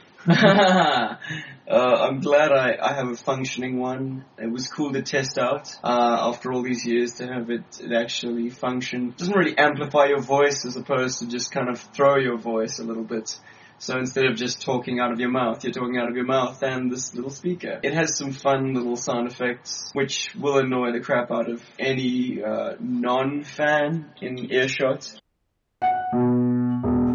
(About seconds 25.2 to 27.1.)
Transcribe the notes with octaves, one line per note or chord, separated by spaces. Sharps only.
F#5
B2
E1